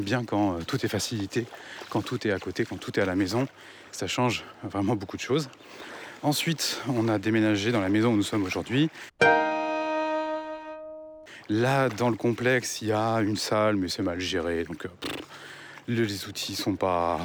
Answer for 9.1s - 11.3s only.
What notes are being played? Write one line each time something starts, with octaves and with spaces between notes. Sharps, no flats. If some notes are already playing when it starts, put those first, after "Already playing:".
D#4 A#4 F5 G5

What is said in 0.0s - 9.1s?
bien quand euh, tout est facilité, quand tout est à côté, quand tout est à la maison. Ça change vraiment beaucoup de choses. Ensuite, on a déménagé dans la maison où nous sommes aujourd'hui.